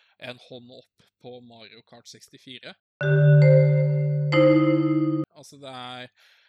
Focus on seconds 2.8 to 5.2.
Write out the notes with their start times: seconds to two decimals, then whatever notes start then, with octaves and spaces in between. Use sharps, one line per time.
3.01 D3 G4
3.42 C5
4.32 D#4 E4 C5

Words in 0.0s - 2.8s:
en hånd opp på Mario Kart 64.